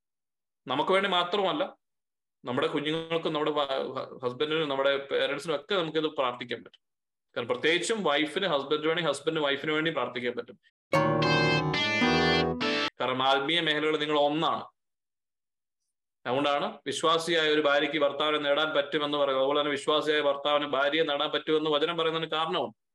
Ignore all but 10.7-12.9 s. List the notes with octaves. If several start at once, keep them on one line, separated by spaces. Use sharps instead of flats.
D2 A#2 D#3 C#5
F#2 C5
A2 G#3 D4
E2 D#3 E3 B3 F#4
E3 A3 D4 A4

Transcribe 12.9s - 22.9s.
കാരണം ആത്മീയ മേഖലകൾ നിങ്ങൾ ഒന്നാണ്. അതുകൊണ്ടാണ് വിശ്വാസിയായ ഒരു ഭാര്യയ്ക്ക് ഭർത്താവിനെ നേടാൻ പറ്റുമെന്ന് പറയുന്നത്. അതുപോലെ തന്നെ വിശ്വാസിയായ ഭർത്താവിന് ഭാര്യയെ നേടാൻ പറ്റുമെന്ന് വചനം പറയുന്നതിന് കാരണമാണ്